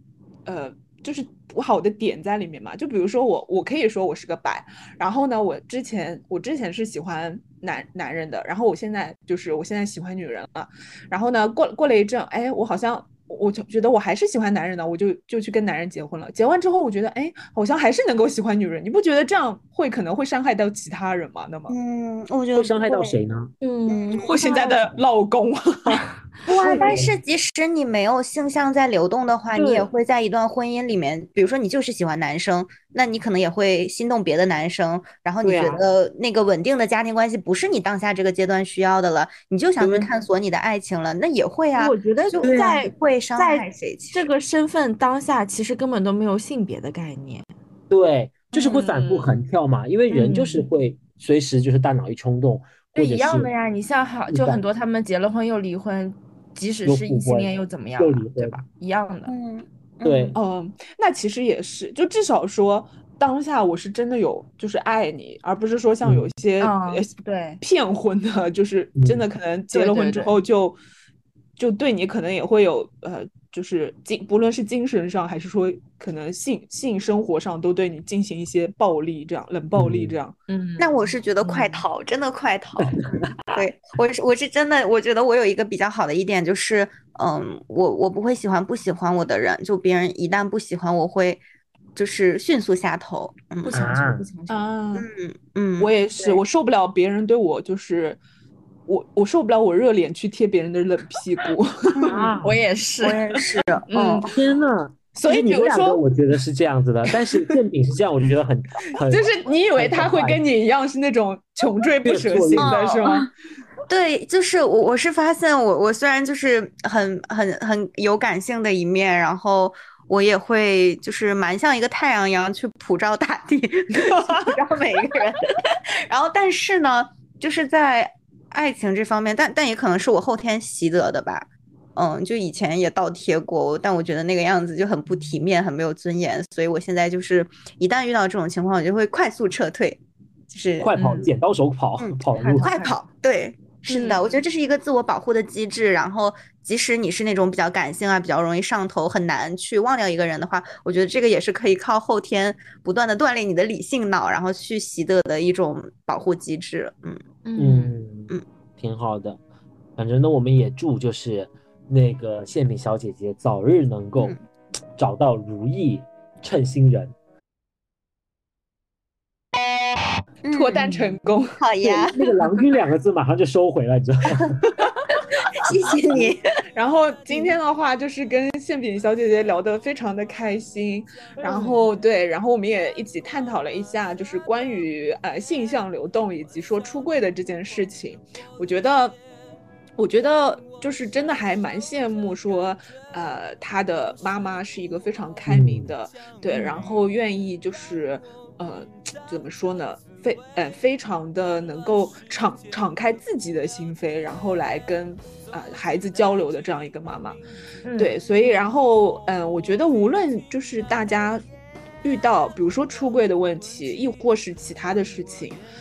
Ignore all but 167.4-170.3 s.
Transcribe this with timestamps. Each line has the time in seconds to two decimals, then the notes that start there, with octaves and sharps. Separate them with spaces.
169.54 B4 F#5
169.96 E2 G2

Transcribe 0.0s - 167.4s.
呃，就是不好的点在里面嘛。就比如说我，我可以说我是个拜，然后呢，我之前我之前是喜欢男男人的，然后我现在就是我现在喜欢女人了，然后呢，过过了一阵，哎，我好像。我就觉得我还是喜欢男人的，我就就去跟男人结婚了。结婚之后，我觉得哎，好像还是能够喜欢女人。你不觉得这样会可能会伤害到其他人吗？那么嗯，我觉得会伤害到谁呢？嗯，我现在的老公，哇！但是即使你没有性向在流动的话，你也会在一段婚姻里面，比如说你就是喜欢男生，那你可能也会心动别的男生，然后你觉得那个稳定的家庭关系不是你当下这个阶段需要的了，你就想去探索你的爱情了，那也会啊。我觉得就在会伤害谁？这个身份当下，其实根本都没有性别的概念。对，就是会反复嗯横跳嘛，因为人就是会随时就是大脑一冲动，或对，一样的呀。你像好，就很多他们结了婚又离婚，即使是异性婚恋又怎么样对吧？一样的。嗯，对嗯，那其实也是，就至少说当下我是真的有就是爱你，而不是说像有一些对，骗婚的，就是真的可能结了婚之后就就对你可能也会有呃，就是精不论是精神上还是说可能性性生活上都对你进行一些暴力，这样冷暴力嗯这样。嗯，那我是觉得快嗯逃，真的快逃。对我是我是真的，我觉得我有一个比较好的一点就是，嗯，我我不会喜欢不喜欢我的人，就别人一旦不喜欢，我会就是迅速下头。嗯不强啊求，不强求。啊，嗯嗯，我也是，我受不了别人对我就是。我我受不了我热脸去贴别人的冷屁股，啊，我也是我，也是，嗯嗯， 天呐！所以比如你们两个说，我觉得是这样子的，但是正品是这样，我就觉得很很就是你以为他会跟你一样是那种穷追不舍型的是吗？对，就是我我是发现我我虽然就是很很很有感性的一面，然后我也会就是蛮像一个太阳一样去普照大地，普照每一个人，然后但是呢，就是在爱情这方面，但但也可能是我后天习得的吧。嗯，就以前也倒贴过，但我觉得那个样子就很不体面，很没有尊严，所以我现在就是一旦遇到这种情况，我就会快速撤退，就是快跑，嗯剪刀手跑嗯跑路。快跑，对，是的，嗯我觉得这是一个自我保护的机制。然后，即使你是那种比较感性啊，比较容易上头，很难去忘掉一个人的话，我觉得这个也是可以靠后天不断的锻炼你的理性脑，然后去习得的一种保护机制。嗯，嗯，嗯嗯，挺好的。反正呢，我们也祝就是那个馅饼小姐姐早日能够嗯找到如意称心人。